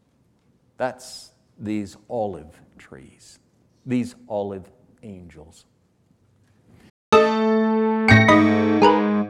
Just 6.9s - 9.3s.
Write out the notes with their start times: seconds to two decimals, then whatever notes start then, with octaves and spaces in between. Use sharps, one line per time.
7.12 A3 A4 D#5 E6
8.08 A2 G5 A#6 C#7
8.28 G#2 D#5 B5
8.82 G#3 G#4 A#4 B4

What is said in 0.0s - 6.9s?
That's these olive trees, these olive angels.